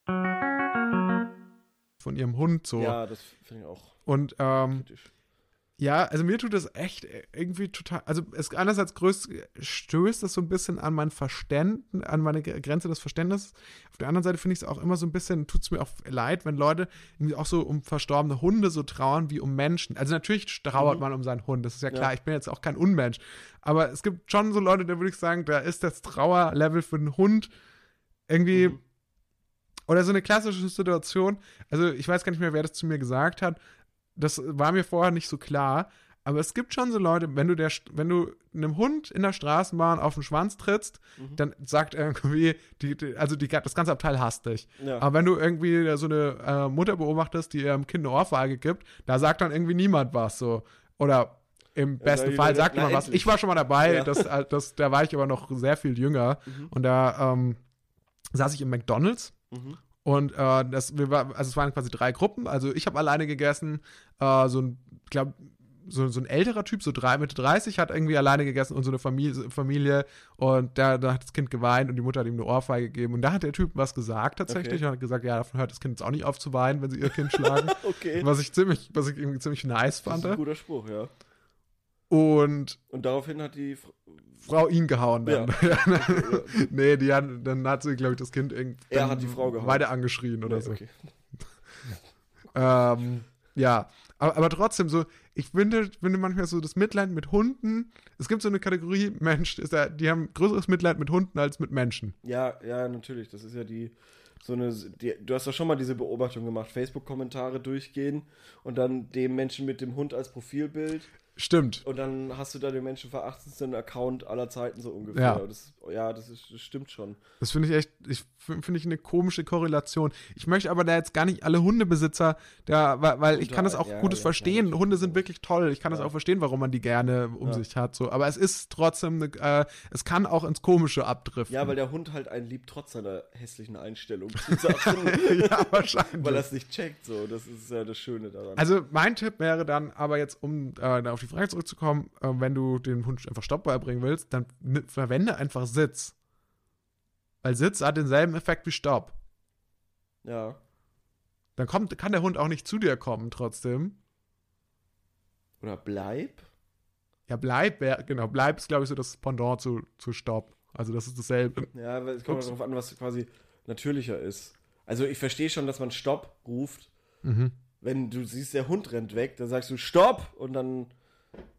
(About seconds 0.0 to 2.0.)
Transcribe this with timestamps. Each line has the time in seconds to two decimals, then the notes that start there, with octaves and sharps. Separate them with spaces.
0.09 F#3
0.24 F#4
0.42 C#4
0.59 F#4
0.75 A#3
0.93 F#3
1.09 A#3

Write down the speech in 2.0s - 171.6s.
von ihrem Hund so. Ja, das finde ich auch Und ähm, kritisch. Ja, also mir tut das echt irgendwie total, also es einerseits größt, stößt das so ein bisschen an mein Verständnis, an meine Grenze des Verständnisses. Auf der anderen Seite finde ich es auch immer so ein bisschen, tut es mir auch leid, wenn Leute irgendwie auch so um verstorbene Hunde so trauern wie um Menschen. Also natürlich trauert man um seinen Hund, das ist ja klar, Ja. ich bin jetzt auch kein Unmensch. Aber es gibt schon so Leute, da würde ich sagen, da ist das Trauerlevel für den Hund irgendwie oder so eine klassische Situation, also ich weiß gar nicht mehr, wer das zu mir gesagt hat, das war mir vorher nicht so klar, aber es gibt schon so Leute, wenn du der, wenn du einem Hund in der Straßenbahn auf den Schwanz trittst, dann sagt er irgendwie, die, die, also die, das ganze Abteil hasst dich. Ja. Aber wenn du irgendwie so eine äh, Mutter beobachtest, die ihrem Kind eine Ohrfeige gibt, da sagt dann irgendwie niemand was so. Oder im besten Fall sagt jemand was. Ich war schon mal dabei, Ja. das, äh, das, da war ich aber noch sehr viel jünger. Und da ähm, saß ich im McDonalds. Und äh, das, wir war, also es waren quasi drei Gruppen. Also ich habe alleine gegessen, äh, so ein, glaub, so, so ein älterer Typ, so drei, Mitte 30, hat irgendwie alleine gegessen und so eine Familie, Familie und da, da hat das Kind geweint und die Mutter hat ihm eine Ohrfeige gegeben. Und da hat der Typ was gesagt tatsächlich Okay. und hat gesagt, ja, davon hört das Kind jetzt auch nicht auf zu weinen, wenn sie ihr Kind schlagen. Okay. Was ich ziemlich, was ich irgendwie ziemlich nice Das ist ein fand. guter Spruch, ja. Und Und daraufhin hat die Fr- Frau ihn gehauen dann. Ja. nee, die hat, dann hat sie, glaube ich, das Kind irgendwie Er hat die Frau gehauen. weiter angeschrien oder so. okay. Ähm, ja, aber, aber trotzdem so, ich finde, finde manchmal so das Mitleid mit Hunden. Es gibt so eine Kategorie Mensch, ist da, die haben größeres Mitleid mit Hunden als mit Menschen. Ja, ja, natürlich. Das ist ja die so eine. Die, du hast doch schon mal diese Beobachtung gemacht: Facebook-Kommentare durchgehen und dann dem Menschen mit dem Hund als Profilbild Stimmt. und dann hast du da den menschenverachtendsten Account aller Zeiten so ungefähr. Ja. Das, ja, das, ist, das stimmt schon. Das finde ich echt, ich finde ich eine komische Korrelation. Ich möchte aber da jetzt gar nicht alle Hundebesitzer, da, weil, weil ich kann das auch ja, Gutes ja, verstehen. Hunde sind wirklich toll. Ich kann das auch verstehen, warum man die gerne um sich hat. So, aber es ist trotzdem, eine, äh, es kann auch ins Komische abdriften. Ja, weil der Hund halt einen liebt, trotz seiner hässlichen Einstellung zu Sachen, ja, wahrscheinlich. weil er es nicht checkt. So, das ist ja das Schöne daran. Also mein Tipp wäre dann aber jetzt, um äh, auf die Frage zurückzukommen, äh, wenn du dem Hund einfach Stopp beibringen willst, dann verwende einfach Sitz. Weil Sitz hat denselben Effekt wie Stopp. ja. Dann kommt, kann der Hund auch nicht zu dir kommen trotzdem. Oder bleib. Ja, bleib, wär, genau, bleib ist, glaube ich, so das Pendant zu, zu Stopp. Also das ist dasselbe. Ja, weil es kommt Ups. darauf an, was quasi natürlicher ist. Also ich verstehe schon, dass man Stopp ruft. Mhm. Wenn du siehst, der Hund rennt weg, dann sagst du Stopp und dann.